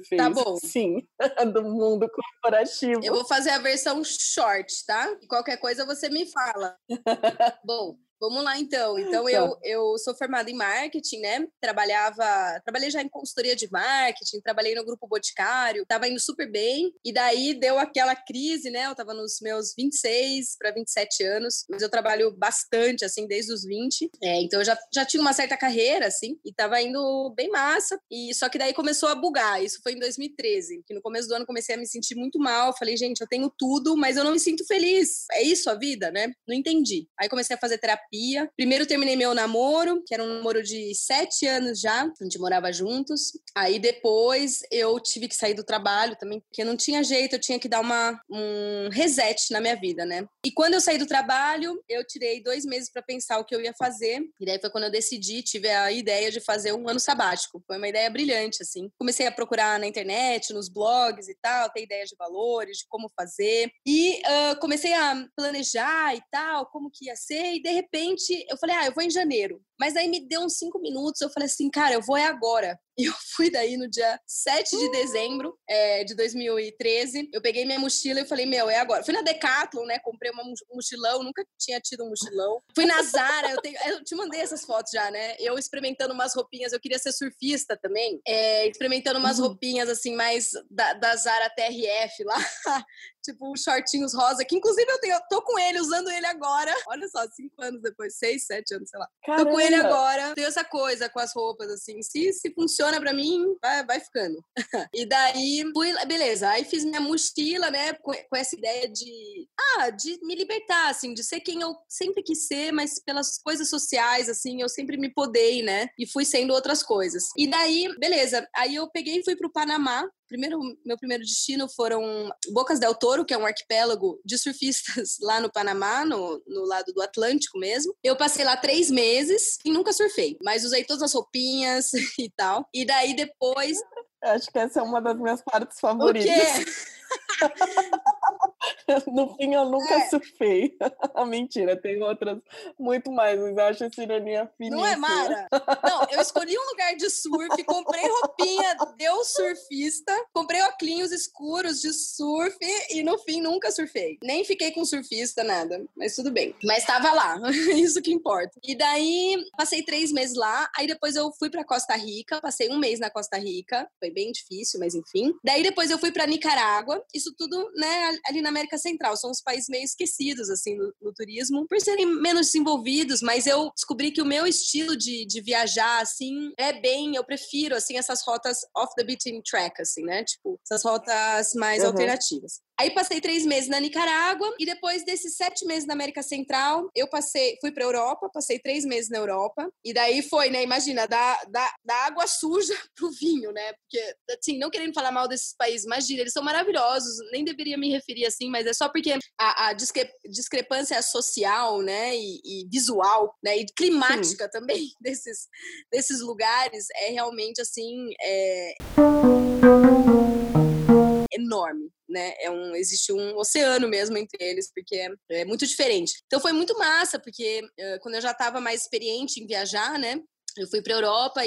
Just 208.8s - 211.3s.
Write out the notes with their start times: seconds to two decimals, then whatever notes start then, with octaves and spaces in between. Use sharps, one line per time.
208.98 D4
209.23 B3
209.63 B3
209.84 C4
210.07 A#3
210.55 D#3
210.89 A#3